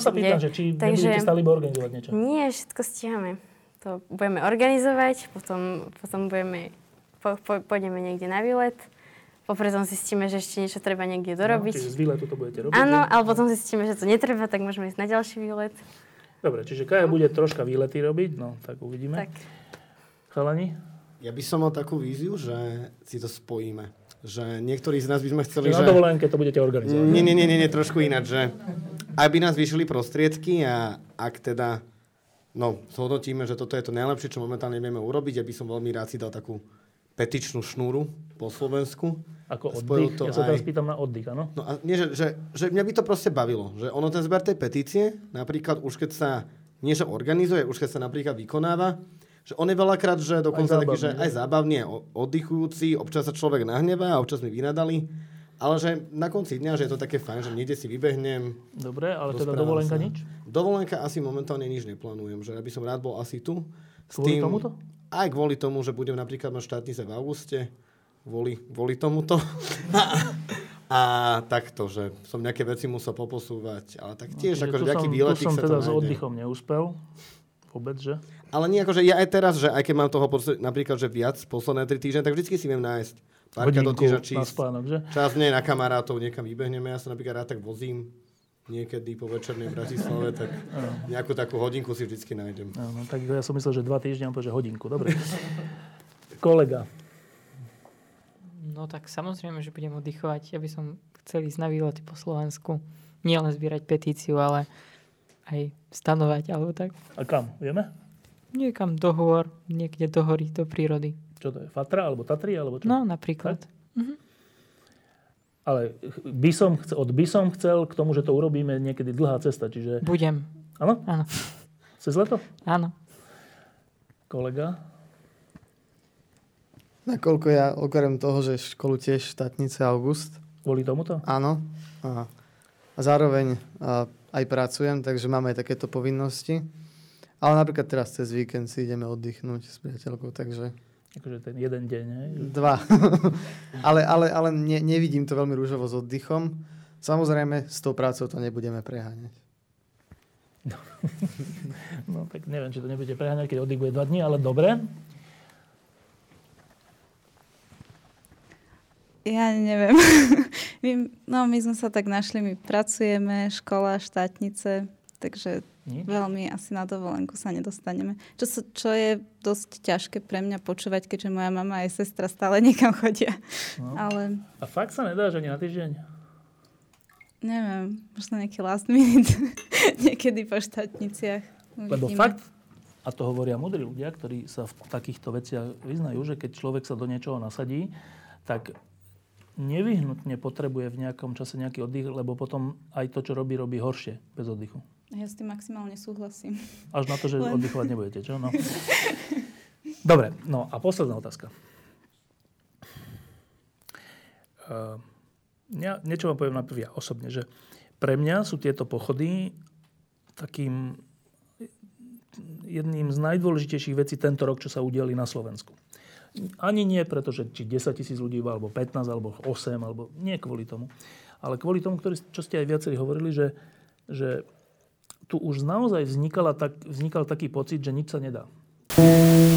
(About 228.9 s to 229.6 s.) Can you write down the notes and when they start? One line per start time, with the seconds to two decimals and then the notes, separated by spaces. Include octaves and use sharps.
228.98 E3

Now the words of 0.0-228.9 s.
sa pýtam, že či Takže, nebudete stále organizovať niečo. Nie, všetko stíhame. To budeme organizovať, potom, potom budeme, po, po, pôjdeme niekde na výlet, popri tom zistíme, že ešte niečo treba niekde dorobiť. No, čiže z výletu to budete robiť. Áno, ale potom zistíme, že to netreba, tak môžeme ísť na ďalší výlet. Dobre, čiže Kaja bude troška výlety robiť, no tak uvidíme. Tak. Chalani? Ja by som mal takú víziu, že si to spojíme. Že niektorí z nás by sme chceli, že... Na dovolenke to budete organizovať. Nie, nie, nie, nie, trošku ináč, že aby nás vyšli prostriedky a ak teda no, zhodnotíme, že toto je to najlepšie, čo momentálne vieme urobiť, aby som veľmi rád si dal takú petičnú šnúru po Slovensku. Ako oddych? To ja sa teraz aj... pýtam na oddych, áno? No a nie, že, že, že mňa by to proste bavilo. Že ono ten zber tej petície, napríklad už keď sa, nie že organizuje, už keď sa napríklad vykonáva, že on je veľakrát, že dokonca aj taký, že aj zábavný, oddychujúci, občas sa človek nahnevá a občas mi vynadali, ale že na konci dňa, že je to také fajn, že niekde si vybehnem. Dobre, ale teda dovolenka sa. nič? Dovolenka asi momentálne nič neplánujem, že ja by som rád bol asi tu. S kvôli tým, tomuto? Aj kvôli tomu, že budem napríklad mať štátnice v auguste, kvôli, kvôli tomuto. a takto, že som nejaké veci musel poposúvať, ale tak tiež no, akože nejaký výletík sa teda to s oddychom neúspel vôbec, že? Ale nie ako, že ja aj teraz, že aj keď mám toho napríklad, že viac posledné tri týždne, tak vždycky si viem nájsť párka do týždňa čísť. Na spánok, že? Čas nie na kamarátov, niekam vybehneme. Ja sa napríklad rád tak vozím niekedy po večernej Bratislave, tak nejakú takú hodinku si vždycky nájdem. Ano, tak ja som myslel, že dva týždňa, že hodinku. Dobre. Kolega. No tak samozrejme, že budem oddychovať. Ja by som chcel ísť na výlety po Slovensku. Nie len zbierať petíciu, ale aj stanovať alebo tak. A kam? Vieme? Niekam do hôr, niekde do hory, do prírody. Čo to je? Fatra alebo Tatry? Alebo čo? No, napríklad. Mhm. Ale by som chcel, od by som chcel k tomu, že to urobíme niekedy dlhá cesta, čiže... Budem. Áno? Áno. Cez leto? Áno. Kolega? Nakoľko ja, okrem toho, že školu tiež štátnice August. Kvôli tomuto? Áno. A, a zároveň a aj pracujem, takže máme aj takéto povinnosti. Ale napríklad teraz cez víkend si ideme oddychnúť s priateľkou, takže... Akože ten jeden deň, hej? Dva. ale ale, ale ne, nevidím to veľmi rúžovo s oddychom. Samozrejme, s tou prácou to nebudeme preháňať. No, no tak neviem, či to nebudete preháňať, keď oddych bude dva dní, ale dobre. Ja neviem. my, no, my sme sa tak našli, my pracujeme, škola, štátnice, takže Nič? veľmi asi na dovolenku sa nedostaneme. Čo, čo je dosť ťažké pre mňa počúvať, keďže moja mama a sestra stále niekam chodia. No. Ale... A fakt sa nedá, že ani na týždeň? Neviem, možno nejaký last minute niekedy po štátniciach. Uvidíme. Lebo fakt, a to hovoria mudrí ľudia, ktorí sa v takýchto veciach vyznajú, že keď človek sa do niečoho nasadí, tak nevyhnutne potrebuje v nejakom čase nejaký oddych, lebo potom aj to, čo robí, robí horšie bez oddychu. Ja s tým maximálne súhlasím. Až na to, že Len... oddychovať nebudete, čo? No. Dobre, no a posledná otázka. Uh, ja, niečo vám poviem najprv ja osobne, že pre mňa sú tieto pochody takým jedným z najdôležitejších vecí tento rok, čo sa udiali na Slovensku. Ani nie preto, že či 10 tisíc ľudí, alebo 15, alebo 8, alebo nie kvôli tomu. Ale kvôli tomu, ktorý, čo ste aj viacerí hovorili, že, že tu už naozaj vznikala tak, vznikal taký pocit, že nič sa nedá.